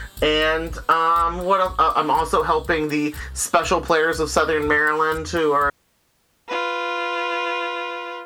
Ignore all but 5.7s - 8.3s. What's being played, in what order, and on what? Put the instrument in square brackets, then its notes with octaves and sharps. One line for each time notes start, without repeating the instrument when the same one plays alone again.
[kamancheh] F4 B4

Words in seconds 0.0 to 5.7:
And um, what uh, I'm also helping the Special Players of Southern Maryland, who are